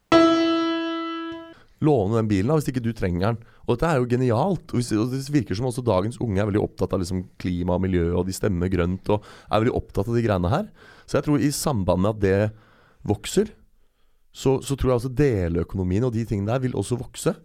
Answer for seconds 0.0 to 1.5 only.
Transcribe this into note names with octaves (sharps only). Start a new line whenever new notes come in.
E4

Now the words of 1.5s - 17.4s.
låne den bilen da, hvis ikke du trenger den. Og dette er jo genialt. Og og det virker som også dagens unge er veldig opptatt av liksom klima og miljø, og de stemmer grønt og er veldig opptatt av de greiene her. Så jeg tror i samband med at det vokser, så, så tror jeg også deleøkonomien og de tingene der vil også vokse.